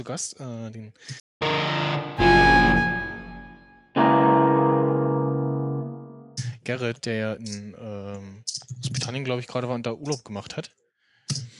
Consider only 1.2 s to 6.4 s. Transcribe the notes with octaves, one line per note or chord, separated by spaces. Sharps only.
D3 A#4
F#1 A#2 F3 G#5
C#3 G#3 A#3 B3 E4 A#4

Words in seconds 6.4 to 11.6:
Gerrit, der ja in ähm, glaube ich, gerade war und da Urlaub gemacht hat.